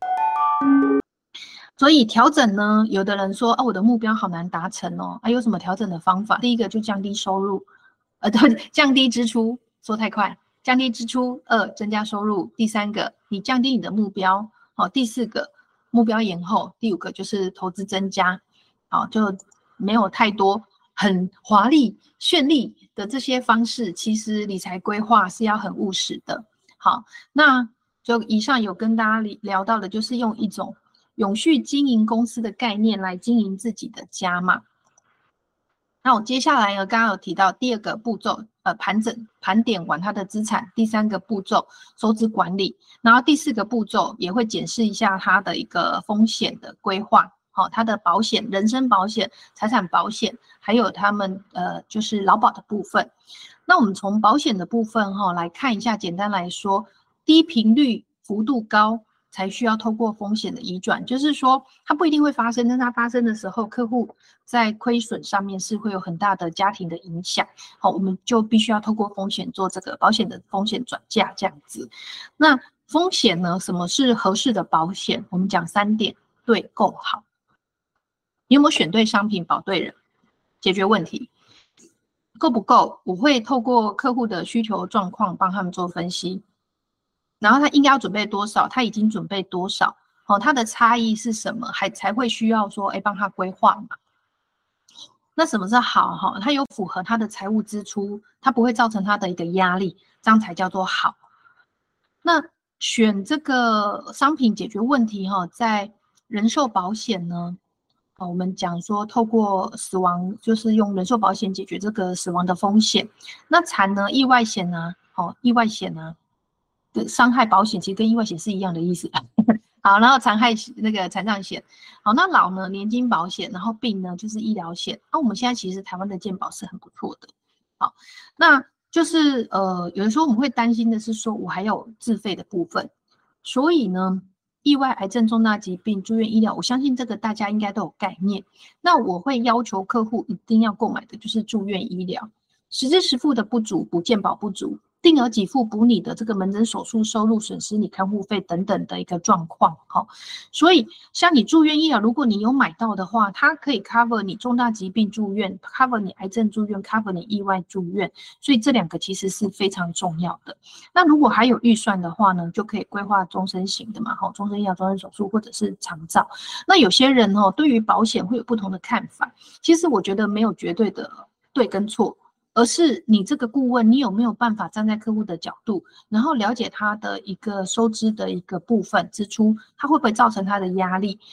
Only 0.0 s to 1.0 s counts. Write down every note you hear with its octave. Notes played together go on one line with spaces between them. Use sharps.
F#5
A5
D6
C#4
G#4